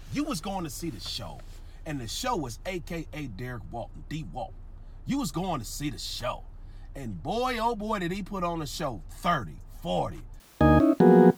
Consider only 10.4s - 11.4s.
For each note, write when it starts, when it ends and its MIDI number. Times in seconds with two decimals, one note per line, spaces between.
10.61 10.79 38
10.61 10.79 58
10.61 10.79 63
10.61 10.79 75
10.61 10.79 80
10.80 10.93 61
10.80 10.93 63
10.80 10.93 64
11.00 11.30 53
11.00 11.30 54
11.00 11.30 58
11.00 11.30 59
11.00 11.30 66
11.00 11.30 68